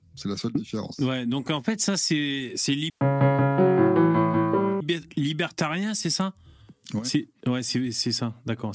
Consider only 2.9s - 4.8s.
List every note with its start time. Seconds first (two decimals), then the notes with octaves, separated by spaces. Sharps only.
3.01 C#3
3.21 C#3
3.39 C#3
3.58 F#3
3.77 A2
3.96 E3
4.14 A2
4.34 A2
4.53 G3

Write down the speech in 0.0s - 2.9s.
C'est la seule différence. Ouais, donc en fait, ça, c'est